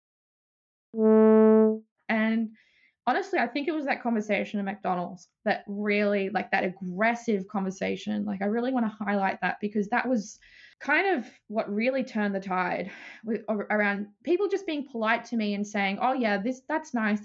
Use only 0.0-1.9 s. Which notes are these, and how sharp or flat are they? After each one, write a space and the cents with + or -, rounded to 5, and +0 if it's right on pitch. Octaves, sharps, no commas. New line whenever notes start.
A3 -10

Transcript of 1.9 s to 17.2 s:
And honestly, I think it was that conversation at McDonald's that really, like that aggressive conversation. Like, I really want to highlight that because that was kind of what really turned the tide with, around people just being polite to me and saying, "Oh yeah, this that's nice